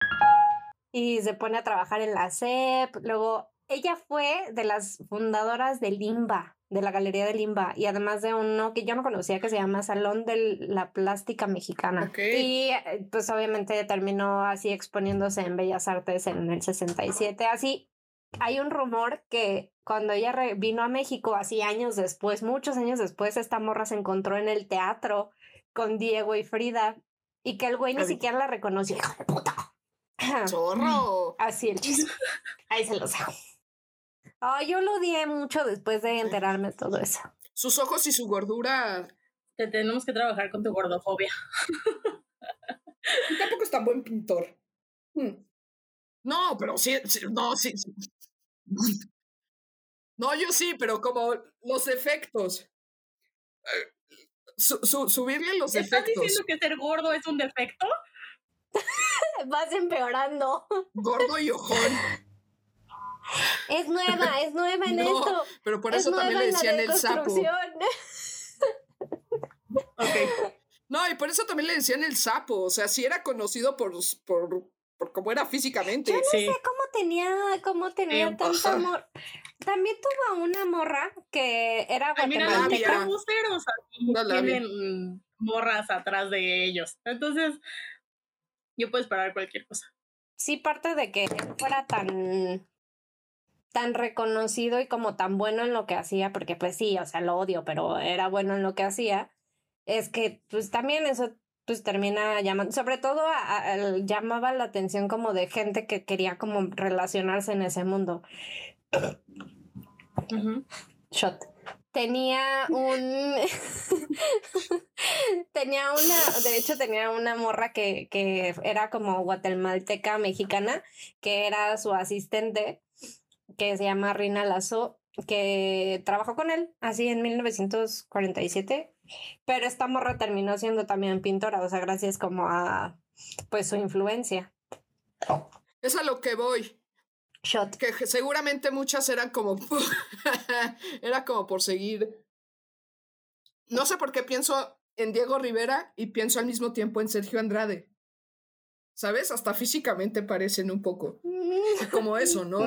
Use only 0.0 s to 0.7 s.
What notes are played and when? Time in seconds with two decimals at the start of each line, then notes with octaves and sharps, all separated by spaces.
0.01 G#6
0.11 F6
0.21 G#5